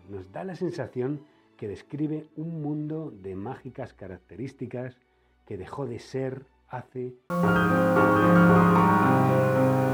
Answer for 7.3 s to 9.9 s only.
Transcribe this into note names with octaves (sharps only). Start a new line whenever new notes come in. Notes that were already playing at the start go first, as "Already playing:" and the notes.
Already playing: F3 C#6 F6
G#2 F6
D#6 G6
C4
G#2 C#6 F6
D#6 G6
F3
C#6 F6
G#2
C6 D#6
G3 A#5 C#6
C3
C4
C3